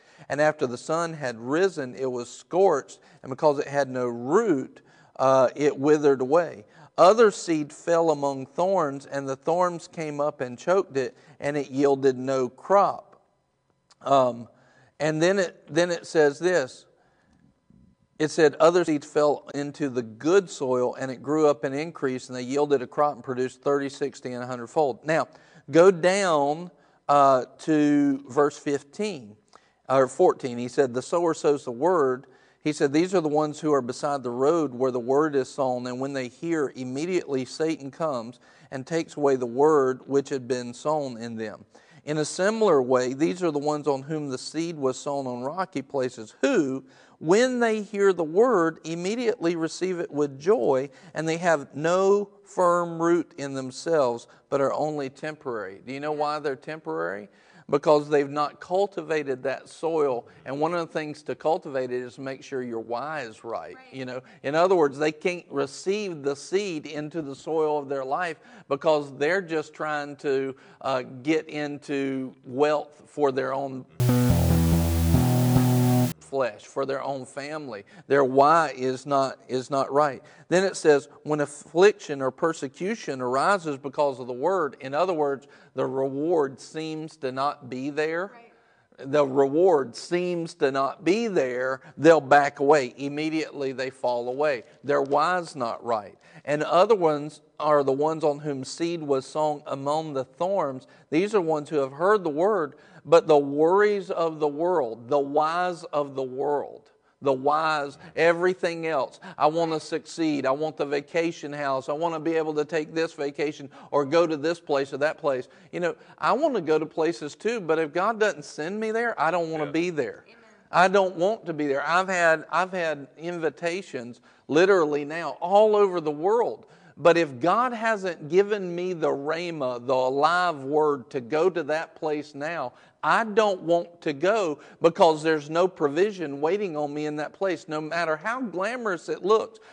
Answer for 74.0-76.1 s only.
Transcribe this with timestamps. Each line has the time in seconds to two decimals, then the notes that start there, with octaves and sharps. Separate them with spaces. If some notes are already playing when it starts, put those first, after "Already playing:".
Already playing: B2
74.09 B3
74.29 E2
74.50 E3
74.72 E2
75.14 B2
75.56 B2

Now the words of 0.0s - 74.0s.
And after the sun had risen, it was scorched, and because it had no root, uh, it withered away. Other seed fell among thorns, and the thorns came up and choked it, and it yielded no crop. Um, and then it, then it says this it said, Other seeds fell into the good soil, and it grew up and increased, and they yielded a crop and produced 30, 60, and 100 fold. Now, go down uh, to verse 15 or 14. He said, The sower sows the word. He said, These are the ones who are beside the road where the word is sown, and when they hear, immediately Satan comes and takes away the word which had been sown in them. In a similar way, these are the ones on whom the seed was sown on rocky places, who, when they hear the word, immediately receive it with joy, and they have no firm root in themselves, but are only temporary. Do you know why they're temporary? Because they've not cultivated that soil. And one of the things to cultivate it is make sure your why is right. Right. You know, in other words, they can't receive the seed into the soil of their life because they're just trying to uh, get into wealth for their own